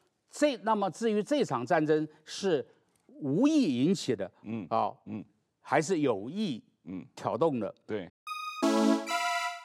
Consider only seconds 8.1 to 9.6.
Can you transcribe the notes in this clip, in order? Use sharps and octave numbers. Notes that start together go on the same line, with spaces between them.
D#6
A3 C#4 E4
F5 B5 E6 B6 D7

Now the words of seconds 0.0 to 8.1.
这，那么至于这场战争是无意引起的，嗯，啊，嗯，还是有意，嗯，挑动的，对。